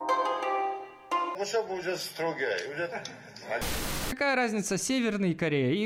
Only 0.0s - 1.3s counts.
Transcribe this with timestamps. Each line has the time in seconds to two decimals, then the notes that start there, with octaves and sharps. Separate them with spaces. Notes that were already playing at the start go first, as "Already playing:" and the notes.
Already playing: C3 F3 D#4
0.09 C5
0.25 G#4
0.42 G4
1.11 F4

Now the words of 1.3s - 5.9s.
вот чтобы уже строгая, уже Яка різниця Северний Корея